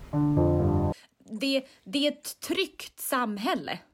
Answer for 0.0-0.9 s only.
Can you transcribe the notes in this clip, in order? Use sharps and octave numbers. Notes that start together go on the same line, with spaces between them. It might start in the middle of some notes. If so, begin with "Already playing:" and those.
D3
F2
G2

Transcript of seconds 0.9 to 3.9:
Det, det är ett tryggt samhälle.